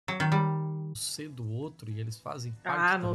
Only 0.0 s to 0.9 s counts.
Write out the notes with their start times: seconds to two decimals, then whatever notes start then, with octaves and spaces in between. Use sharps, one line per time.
0.08 F#3
0.20 D#3
0.32 G3